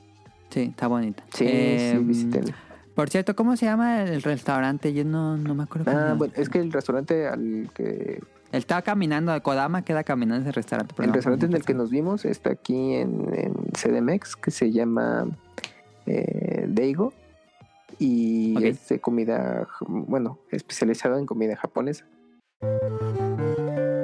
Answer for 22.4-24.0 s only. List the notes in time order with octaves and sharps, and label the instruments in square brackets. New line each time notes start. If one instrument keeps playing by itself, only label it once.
[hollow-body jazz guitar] A2 [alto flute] C5
[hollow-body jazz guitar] A2
[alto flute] A4
[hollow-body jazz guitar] A2
[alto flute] G4
[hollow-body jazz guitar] A2
[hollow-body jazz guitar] D3 [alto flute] A#4
[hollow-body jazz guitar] D3
[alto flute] D5
[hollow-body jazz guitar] D4 [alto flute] C5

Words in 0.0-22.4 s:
Sí, está bonita. Sí, Eh, sí, visítenlo. Por cierto, ¿cómo se llama el restaurante? Yo no, no me acuerdo. Ah, bueno, es que el restaurante al que Él estaba caminando, Kodama queda caminando ese restaurante. El no restaurante en el que nos vimos está aquí en, en CDMX, que se llama eh, Deigo. Y es de comida, bueno, especializado en comida japonesa.